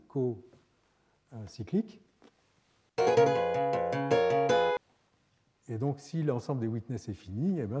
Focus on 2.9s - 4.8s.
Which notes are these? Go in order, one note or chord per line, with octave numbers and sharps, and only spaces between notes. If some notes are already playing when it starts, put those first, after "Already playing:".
F2 F#4 A#4
G#4 B4
C#3 A#4 C#5
G#4 B4
F2
C#3
F2
C#3
F2 A#4 C#5
C#3
F2 G#4 B4